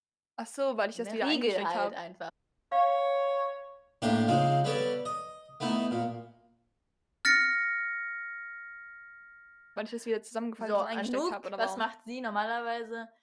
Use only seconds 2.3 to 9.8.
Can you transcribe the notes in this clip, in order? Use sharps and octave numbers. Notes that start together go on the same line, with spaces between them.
C#5 F5
A2 A#3 D4 G4 C6
C#3 F3 G#3 C4 D#4
G3 B3 A4 C#5 D5
D#5
A3 B3 D#4 E4
A#2
F6 A6 A#6 C#7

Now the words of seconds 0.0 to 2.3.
Ach so, weil ich das ne, wieder Riegel eingesteckt halt habe.